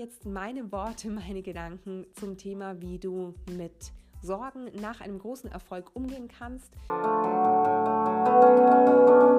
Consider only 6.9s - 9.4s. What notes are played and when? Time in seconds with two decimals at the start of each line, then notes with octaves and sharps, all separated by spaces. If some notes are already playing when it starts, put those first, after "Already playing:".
Already playing: D3 F3 D4 F4
7.04 A3
7.24 F#3
7.44 A2
7.65 A2
7.86 A3
8.06 F#3
8.26 A3 B3
8.42 F#3 C#4
8.57 C#4
8.67 B2 C#4
8.87 B2 C#4
9.07 A3 D4
9.21 C#4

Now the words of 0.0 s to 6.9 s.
jetzt meine Worte, meine Gedanken zum Thema, wie du mit Sorgen nach einem großen Erfolg umgehen kannst.